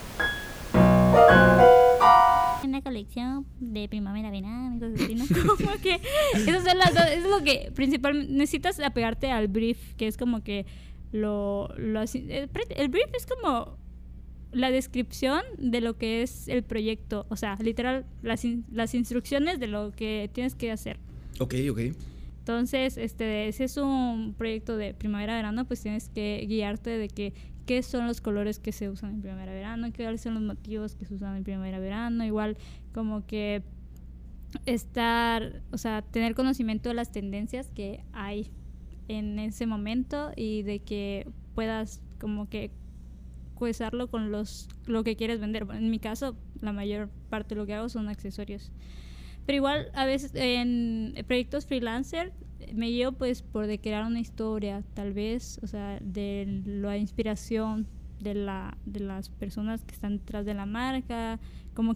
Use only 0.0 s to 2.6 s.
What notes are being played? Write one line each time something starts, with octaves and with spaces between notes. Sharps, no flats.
G#6
B1
A#4 D5 D#5 F5
B1 A#2 C5 C#6 F#6 G#6
B4 F5 F#5
F5 F#5 A#5 B5 D6